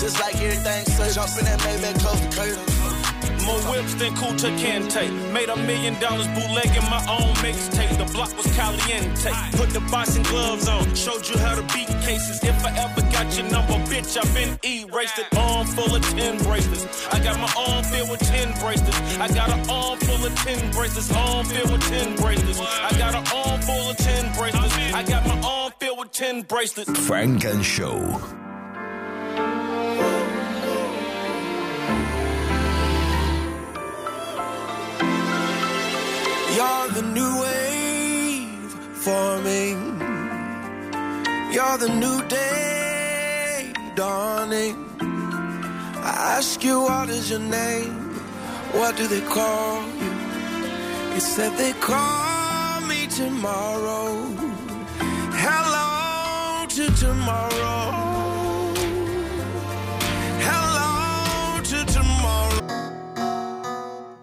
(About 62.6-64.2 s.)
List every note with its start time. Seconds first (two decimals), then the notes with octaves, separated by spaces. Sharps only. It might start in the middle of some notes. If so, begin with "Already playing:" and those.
Already playing: E2 B2 F#3
62.69 A#3 C#4
63.16 A#2 F#3 A#3
63.64 B3